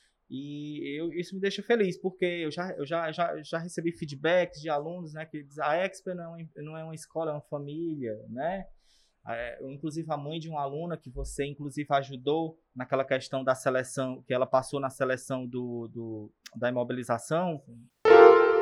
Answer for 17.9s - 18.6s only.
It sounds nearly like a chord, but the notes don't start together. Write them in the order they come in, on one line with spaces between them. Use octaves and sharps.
A4 A#4 F4 G4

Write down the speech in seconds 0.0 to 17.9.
E eu, isso me deixa feliz, porque eu já, eu já, já, já recebi feedbacks de alunos, né, que dizem, a Exper não é, uma, não é uma escola, é uma família, né? É, inclusive a mãe de uma aluna que você inclusive ajudou naquela questão da seleção, que ela passou na seleção do, do da imobilização,